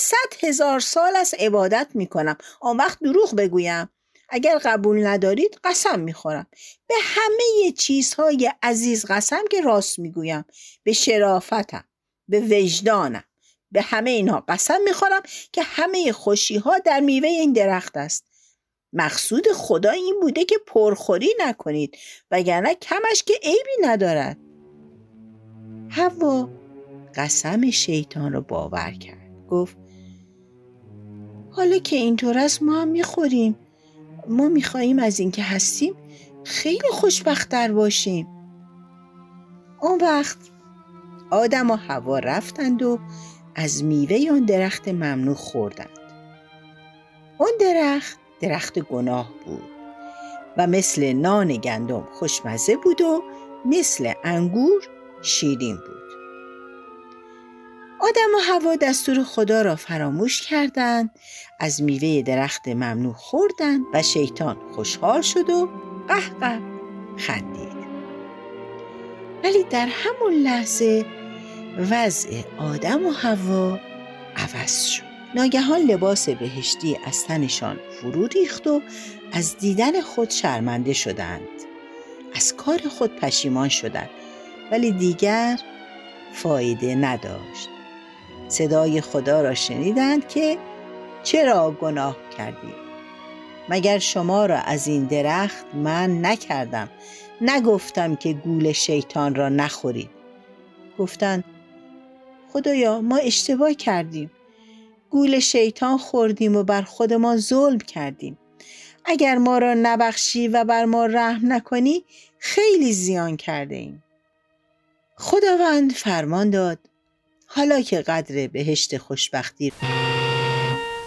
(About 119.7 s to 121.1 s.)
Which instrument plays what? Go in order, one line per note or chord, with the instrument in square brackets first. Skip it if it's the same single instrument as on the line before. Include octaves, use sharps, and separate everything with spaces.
[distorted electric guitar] C3 B3 [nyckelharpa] A#4 A#5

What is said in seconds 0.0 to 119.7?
صد هزار سال از عبادت می کنم. آن وقت دروغ بگویم. اگر قبول ندارید قسم می‌خورم. به همه چیزهای عزیز قسم که راست می‌گویم. به شرافتم به وجدانم به همه اینها قسم می‌خورم که همه خوشی ها در میوه این درخت است. مقصود خدا این بوده که پرخوری نکنید وگرنه کمش که عیبی ندارد. هوا قسم شیطان رو باور کرد. گفت حالا که اینطور است ما هم می‌خوریم. ما می‌خواهیم از اینکه هستیم خیلی خوشبختتر باشیم. اون وقت آدم و هوا رفتند و از میوه آن درخت ممنوع خوردند. اون درخت درخت گناه بود و مثل نان گندم خوشمزه بود و مثل انگور شیرین بود. آدم و هوا دستور خدا را فراموش کردند از میوه درخت ممنوع خوردند و شیطان خوشحال شد و قهقه خندید. ولی در همون لحظه وضع آدم و هوا عوض شد. ناگهان لباس بهشتی از تنشان فرو ریخت و از دیدن خود شرمنده شدند. از کار خود پشیمان شدند ولی دیگر فایده نداشت. صدای خدا را شنیدند که چرا گناه کردید مگر شما را از این درخت من نکردم؟ نگفتم که گول شیطان را نخورید. گفتند خدایا ما اشتباه کردیم. گول شیطان خوردیم و بر خودمان ظلم کردیم. اگر ما را نبخشی و بر ما رحم نکنی خیلی زیان کرده ایم خداوند فرمان داد حالا که قدر بهشت خوشبختی